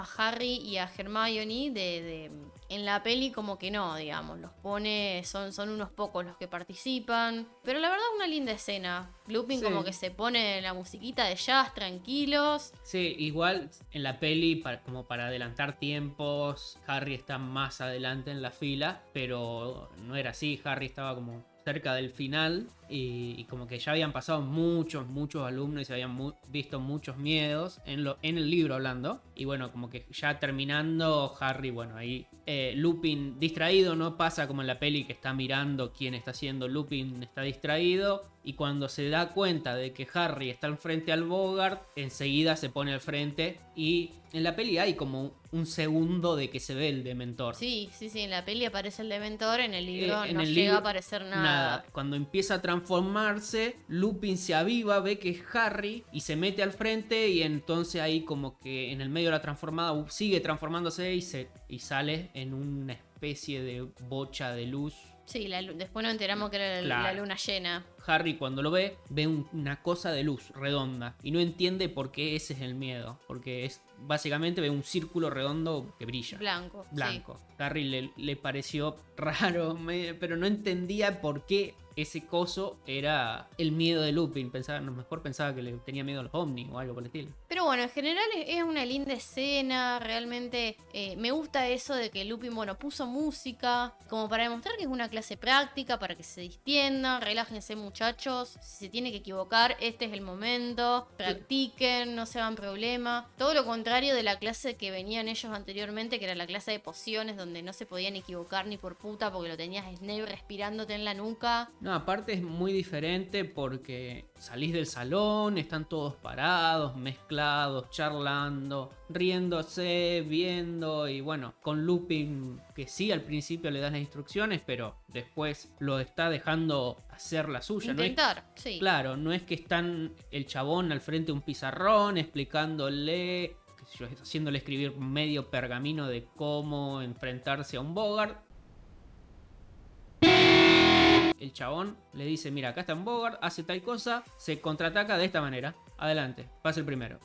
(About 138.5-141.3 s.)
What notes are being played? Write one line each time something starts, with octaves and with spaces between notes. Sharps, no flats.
E4 F#4